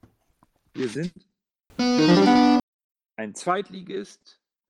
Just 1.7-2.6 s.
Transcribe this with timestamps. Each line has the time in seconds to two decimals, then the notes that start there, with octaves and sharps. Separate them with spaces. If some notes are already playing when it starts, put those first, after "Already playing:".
1.79 B3
1.98 D#3 D#4
2.07 F3
2.11 D4
2.16 G3
2.22 B3 D4
2.35 D4